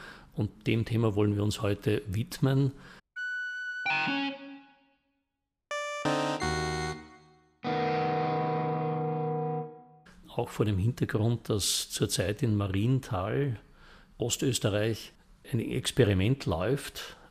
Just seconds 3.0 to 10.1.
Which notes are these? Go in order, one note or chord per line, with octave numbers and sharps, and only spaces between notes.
F#6
G5 A#5
C#4
D5
D3 C4 D#4
D#2 F#4 C7
D#3 B3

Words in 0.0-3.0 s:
Und dem Thema wollen wir uns heute widmen,